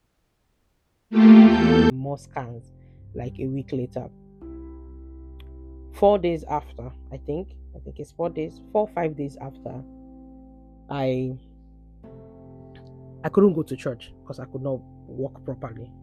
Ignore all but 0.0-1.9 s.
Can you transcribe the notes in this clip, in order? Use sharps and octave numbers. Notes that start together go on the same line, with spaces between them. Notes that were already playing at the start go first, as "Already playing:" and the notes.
A3 A#3 F4 G4
E2 A4 G6